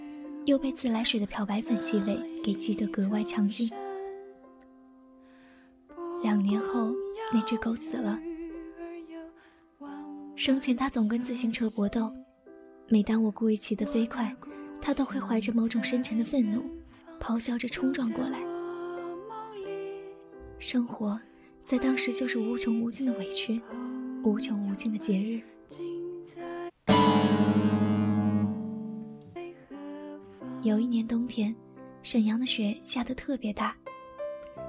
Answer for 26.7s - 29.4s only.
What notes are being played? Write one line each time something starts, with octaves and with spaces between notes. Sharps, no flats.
G#2 D3 G3 A3 D4 B5